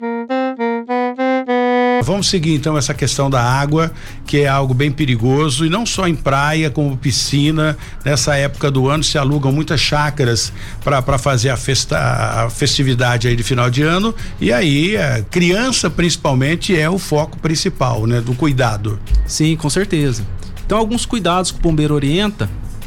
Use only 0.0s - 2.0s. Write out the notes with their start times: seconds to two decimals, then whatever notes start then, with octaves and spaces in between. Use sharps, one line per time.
0.02 A#3
0.30 C4
0.59 A#3
0.89 B3
1.18 C4
1.48 B3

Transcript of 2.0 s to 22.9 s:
Vamos seguir então essa questão da água, que é algo bem perigoso e não só em praia, como piscina. Nessa época do ano se alugam muitas chácaras para fazer a, festa, a festividade aí de final de ano. E aí, a criança principalmente é o foco principal, né, do cuidado. Sim, com certeza. Então, alguns cuidados que o bombeiro orienta